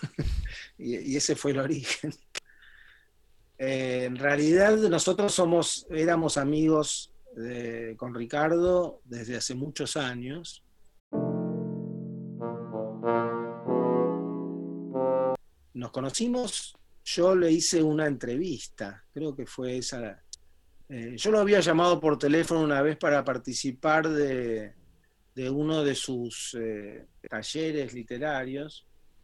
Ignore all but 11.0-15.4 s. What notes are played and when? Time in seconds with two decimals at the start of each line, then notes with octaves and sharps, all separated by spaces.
11.13 C3 D#3 F3 A3 D4
12.40 A#2
12.72 A2
13.03 A#2
13.67 B2 F3 G#3 C#4 E4 G#4
14.93 C3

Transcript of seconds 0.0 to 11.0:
y, ese fue el origen. Eh, en realidad nosotros somos, éramos amigos de, con Ricardo desde hace muchos años,